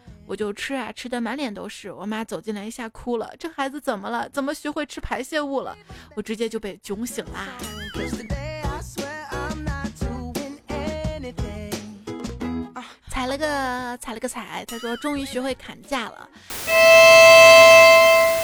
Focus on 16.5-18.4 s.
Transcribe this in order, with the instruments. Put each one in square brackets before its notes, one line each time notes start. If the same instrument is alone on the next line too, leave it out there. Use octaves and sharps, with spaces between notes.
[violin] E5 C6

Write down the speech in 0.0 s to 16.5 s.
我就吃啊，吃的满脸都是。我妈走进来一下哭了，这孩子怎么了？怎么学会吃排泄物了？我直接就被囧醒啦。踩了个踩了个踩，他说终于学会砍价了，